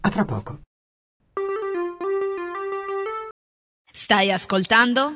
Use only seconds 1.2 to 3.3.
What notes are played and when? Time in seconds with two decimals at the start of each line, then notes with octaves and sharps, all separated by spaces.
1.37 G4
1.49 G4
1.56 A4
1.62 G4
1.74 F4
2.01 F4
2.04 G4
2.21 G4
2.37 F4
2.55 G4
2.72 G4
2.88 G4
3.06 A4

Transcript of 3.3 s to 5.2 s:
Stai ascoltando?